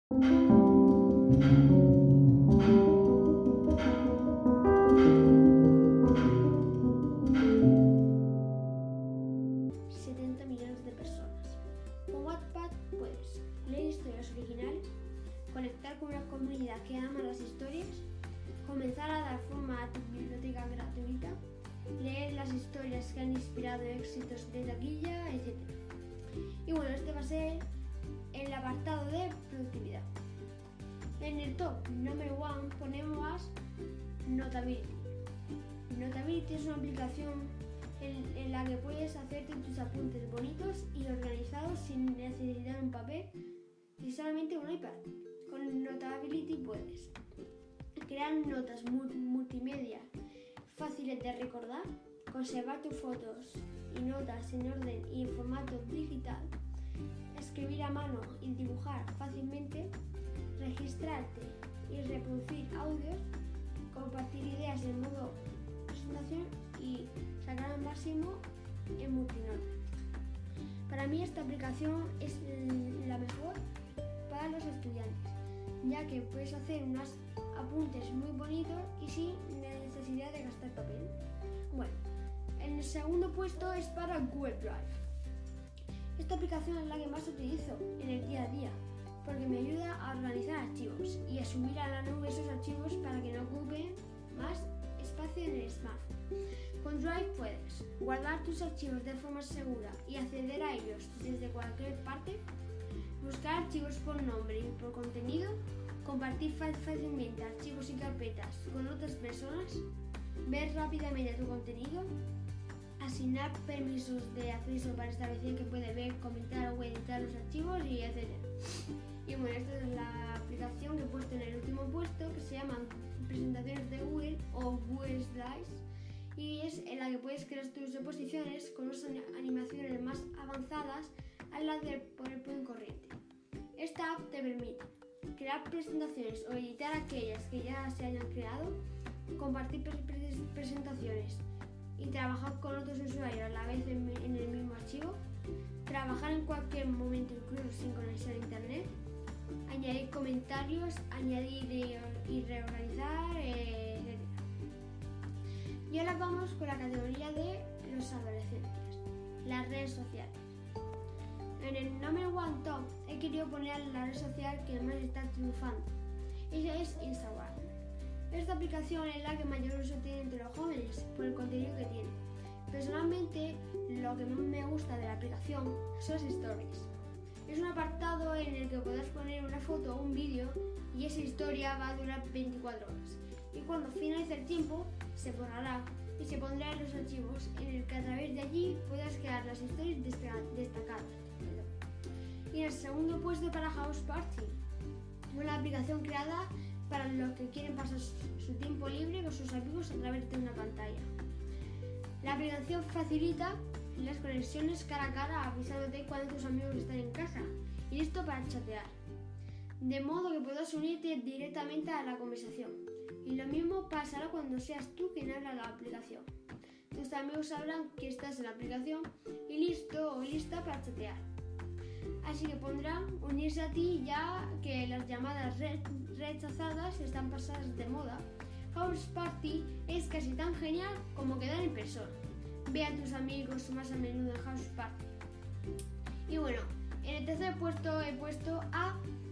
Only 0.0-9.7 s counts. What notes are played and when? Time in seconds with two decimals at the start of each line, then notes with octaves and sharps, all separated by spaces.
0.11 C4
0.30 E4
0.50 G3
0.69 C4
0.90 C4
1.09 C4
1.29 C#2
1.49 C#2
1.69 F#3
1.89 C#2
2.08 C#2
2.27 C#2
2.48 G3
2.67 G3
2.87 D#4
3.07 B3
3.27 D#4
3.46 B3
3.67 D#4
3.86 B3
4.05 B3
4.26 D#4
4.46 B3
4.65 G4
4.85 C4
5.05 D#3
5.24 C4
5.44 D#3
5.63 D#3
5.84 D#3
6.03 B3
6.23 B2
6.44 D4
6.63 D4
6.83 B3
7.02 D4
7.22 C4
7.42 A3
7.62 C3